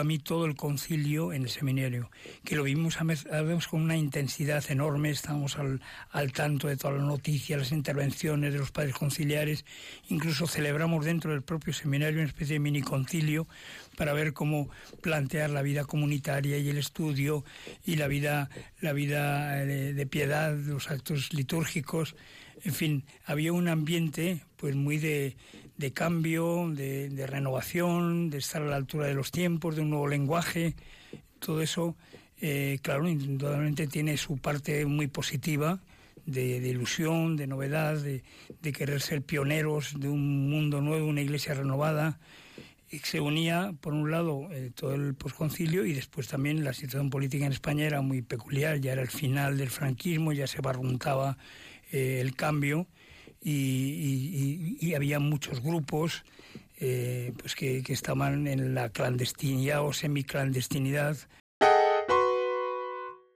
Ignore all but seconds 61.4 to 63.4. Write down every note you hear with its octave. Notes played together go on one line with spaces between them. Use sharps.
G#4 A4 D#5 F#5 G5 D#6
F#4 B4 C6 C#6